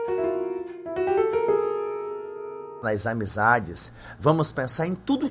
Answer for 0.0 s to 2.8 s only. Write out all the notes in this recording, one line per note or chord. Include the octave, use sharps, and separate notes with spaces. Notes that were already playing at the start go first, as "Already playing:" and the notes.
Already playing: A#4
F#4
E4
F4
E4
F#4
G4
A4
A#4
G#4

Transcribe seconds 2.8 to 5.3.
nas amizades, vamos pensar em tudo